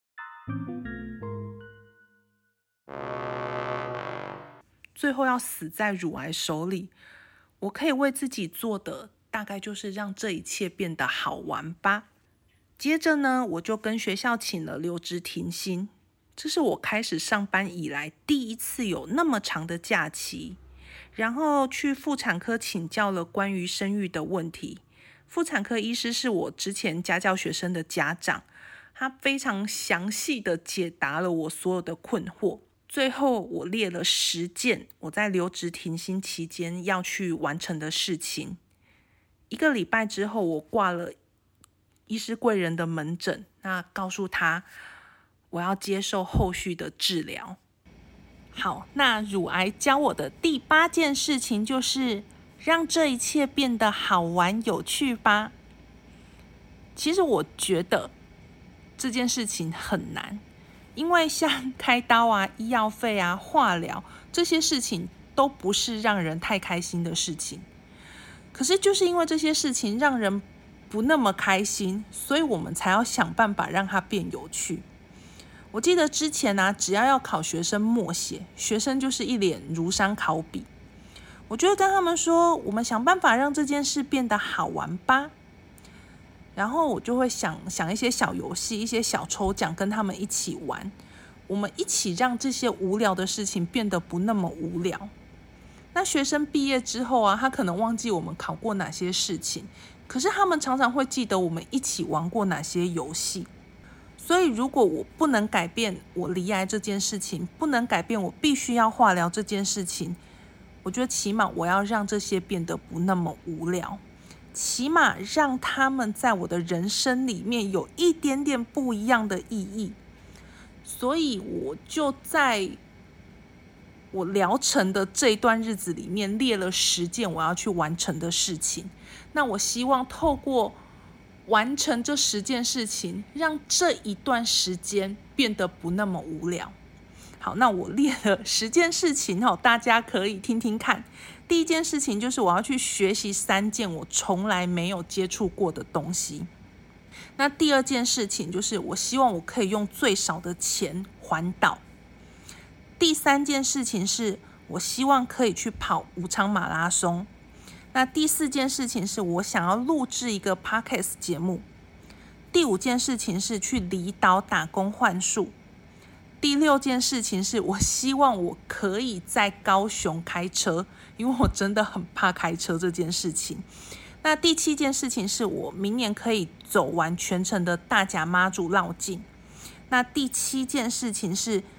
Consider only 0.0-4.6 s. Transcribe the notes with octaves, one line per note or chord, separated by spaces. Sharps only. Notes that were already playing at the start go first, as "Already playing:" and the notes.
A#5 C6 D#6 E6 F#6 A6
A2 E3 C4 C#4 D6 G6
B3 F4
B1 A3 F6 G#6 A#6
G#2 G#3 E4 A#4 C6
F#6
C#2 B2
G1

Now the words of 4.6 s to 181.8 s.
最后要死在乳癌手里，我可以为自己做的，大概就是让这一切变得好玩吧。接着呢，我就跟学校请了留职停薪，这是我开始上班以来第一次有那么长的假期。然后去妇产科请教了关于生育的问题。妇产科医师是我之前家教学生的家长，他非常详细的解答了我所有的困惑。最后我列了十件我在留职停薪期间要去完成的事情。一个礼拜之后，我挂了医师贵人的门诊，那告诉他我要接受后续的治疗。好，那乳癌教我的第八件事情就是让这一切变得好玩有趣吧。其实我觉得这件事情很难，因为像开刀啊、医药费啊、化疗这些事情都不是让人太开心的事情。可是就是因为这些事情让人不那么开心，所以我们才要想办法让它变有趣。我记得之前呢，只要要考学生默写，学生就是一脸如山考笔。我就会跟他们说，我们想办法让这件事变得好玩吧。然后我就会想想一些小游戏、一些小抽奖，跟他们一起玩。我们一起让这些无聊的事情变得不那么无聊。那学生毕业之后啊，他可能忘记我们考过哪些事情，可是他们常常会记得我们一起玩过哪些游戏。所以，如果我不能改变我离癌这件事情，不能改变我必须要化疗这件事情，我觉得起码我要让这些变得不那么无聊，起码让他们在我的人生里面有一点点不一样的意义。所以，我就在我疗程的这一段日子里面列了十件我要去完成的事情。那我希望透过。完成这十件事情，让这一段时间变得不那么无聊。好，那我列了十件事情哦，大家可以听听看。第一件事情就是我要去学习三件我从来没有接触过的东西。那第二件事情就是我希望我可以用最少的钱环岛。第三件事情是我希望可以去跑五场马拉松。那第四件事情是我想要录制一个 podcast 节目。第五件事情是去离岛打工换宿。第六件事情是我希望我可以在高雄开车，因为我真的很怕开车这件事情。那第七件事情是我明年可以走完全程的大甲妈祖绕境。那第七件事情是